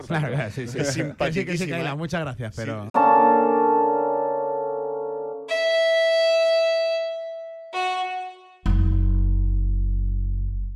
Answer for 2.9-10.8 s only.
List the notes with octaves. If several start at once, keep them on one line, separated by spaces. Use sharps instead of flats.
D3 A#3 C#4 A5
E5
F#4
F#1 F#2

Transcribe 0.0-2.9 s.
Claro, sí, sí. Simpaticísima. muchas gracias, pero...